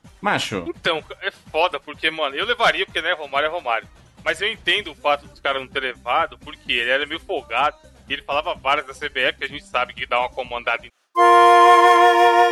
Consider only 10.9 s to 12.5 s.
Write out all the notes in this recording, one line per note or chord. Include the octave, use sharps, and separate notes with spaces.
F4 A#4 C6
A#5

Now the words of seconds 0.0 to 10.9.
macho, Então, é foda, porque, mano, eu levaria, porque, né, Romário é Romário. Mas eu entendo o fato dos caras não ter levado, porque ele era meio folgado. E ele falava várias da CBF, que a gente sabe que dá uma comandada em